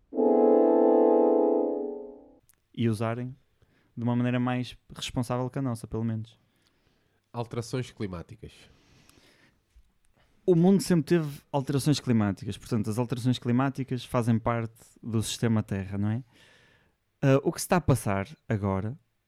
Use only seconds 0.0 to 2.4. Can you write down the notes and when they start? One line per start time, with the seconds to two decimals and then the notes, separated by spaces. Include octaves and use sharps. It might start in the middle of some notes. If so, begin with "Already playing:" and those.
0.15 B3 C4 D4 E4 G#4 A4